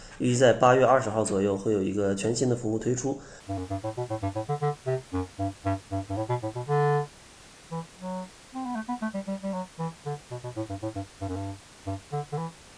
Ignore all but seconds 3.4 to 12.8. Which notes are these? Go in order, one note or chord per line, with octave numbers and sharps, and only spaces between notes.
G2
F#2
G2
A2
B2
A2
G2
A2
D3
D3
C3
F#2
G2
G2
G2
G2
A2
B2
A2
B2
D3
E3
F#3
C4
B3
A3
B3
A3
G3
G3
G3
F#3
E3
D3
B2
B2
A2
G2
A2
G2
G2
F#2
G2
G2
D3
D3
E3